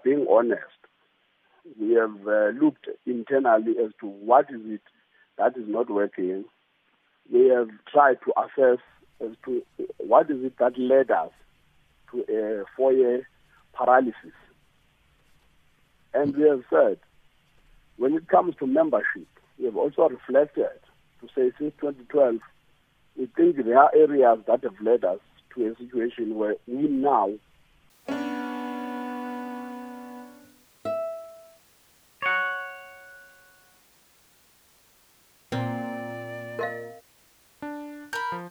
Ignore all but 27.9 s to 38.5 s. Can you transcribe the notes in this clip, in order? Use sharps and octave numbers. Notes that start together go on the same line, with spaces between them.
B3 C#4 D4
E5
C#5 F#5
A#2 C4 D5
A#4 D#5 F5
D4
A#4 B5 G6
F3